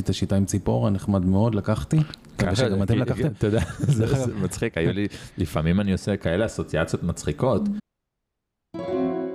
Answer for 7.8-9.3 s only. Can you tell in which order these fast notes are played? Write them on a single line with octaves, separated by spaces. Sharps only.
E4 C#5 F5 F#4 C4